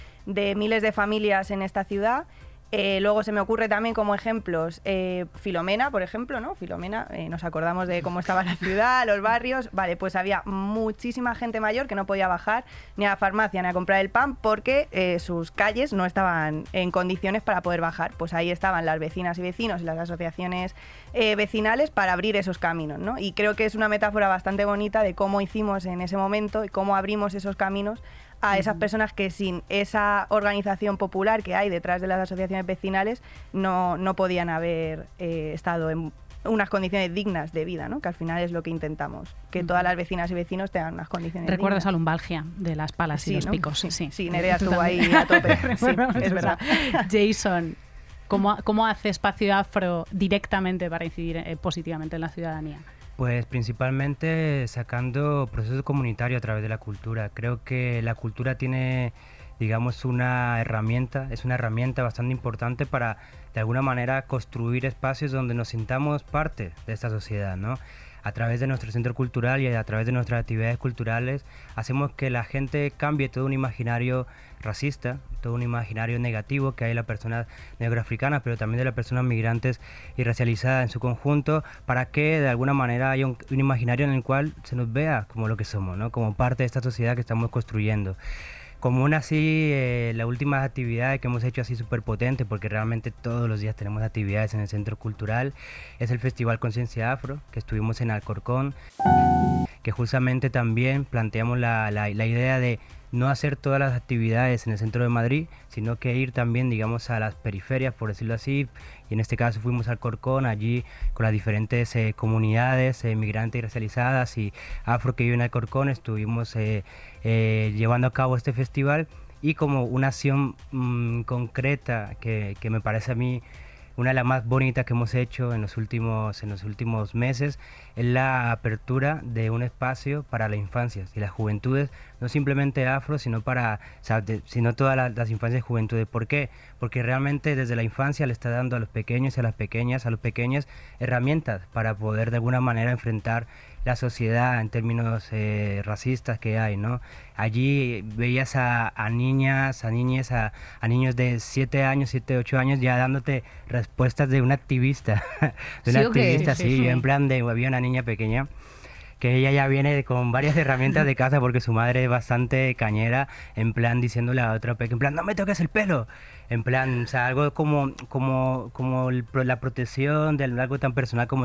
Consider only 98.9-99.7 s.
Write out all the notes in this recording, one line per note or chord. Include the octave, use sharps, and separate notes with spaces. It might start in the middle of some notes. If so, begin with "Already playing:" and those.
G5
E2 C#3 F#3 F#5 A5
C#3 F#3